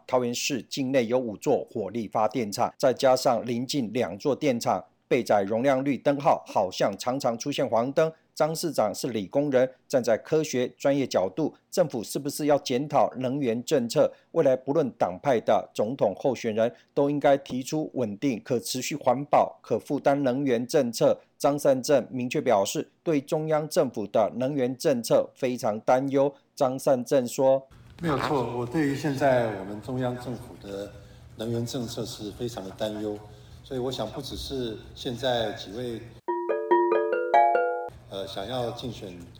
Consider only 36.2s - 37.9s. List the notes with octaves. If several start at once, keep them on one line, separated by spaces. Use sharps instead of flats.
F4
A4 D5
F4
A4 D5
B4
D5 F5 G#5
B4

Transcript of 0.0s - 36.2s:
桃园市境内有五座火力发电厂，再加上邻近两座电厂，备载容量率灯号好像常常出现黄灯。张市长是理工人，站在科学专业角度，政府是不是要检讨能源政策？未来不论党派的总统候选人都应该提出稳定、可持续、环保、可负担能源政策。张善政明确表示，对中央政府的能源政策非常担忧。张善政说：“没有错，我对于现在我们中央政府的能源政策是非常的担忧。所以我想，不只是现在几位